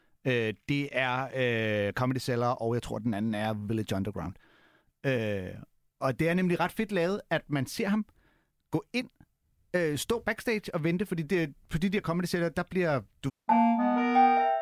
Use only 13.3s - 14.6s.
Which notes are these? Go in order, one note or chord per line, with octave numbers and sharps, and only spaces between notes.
A#3 A5
G#3 B3
A#4
G5
E5